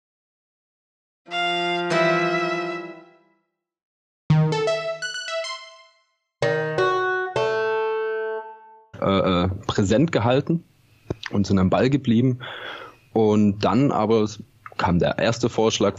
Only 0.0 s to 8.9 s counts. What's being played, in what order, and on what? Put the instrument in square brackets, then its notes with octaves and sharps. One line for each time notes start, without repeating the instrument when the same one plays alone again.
[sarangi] F3 [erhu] F5
[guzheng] E3 G3 E4 [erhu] E5
[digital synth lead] D#3
A4
E5
F#6
F#6
E5
C6
[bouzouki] D#3
F#4
A3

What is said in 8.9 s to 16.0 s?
äh, äh, präsent gehalten und sind am Ball geblieben. Und dann aber kam der erste Vorschlag